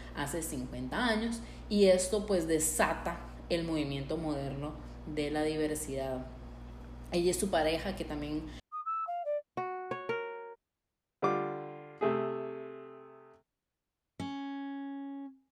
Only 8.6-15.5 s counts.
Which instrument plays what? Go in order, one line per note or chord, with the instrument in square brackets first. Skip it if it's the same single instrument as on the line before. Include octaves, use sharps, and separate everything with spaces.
[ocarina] D#6
E6
F5
D5
[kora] F#4
C#5
A#4
[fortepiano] D3 G3 F4 D6
C3 A3 G#4
[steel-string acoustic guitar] C#4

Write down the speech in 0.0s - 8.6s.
hace 50 años. Y esto pues desata el movimiento moderno de la diversidad. Ella y su pareja, que también